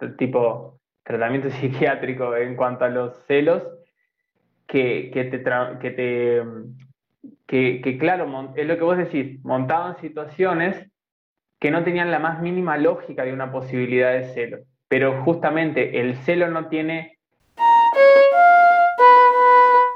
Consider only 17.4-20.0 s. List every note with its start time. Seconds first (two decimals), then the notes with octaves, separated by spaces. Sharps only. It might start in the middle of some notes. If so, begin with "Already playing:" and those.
17.60 A#5
17.95 C#5
18.34 F5
18.99 B4
19.31 B4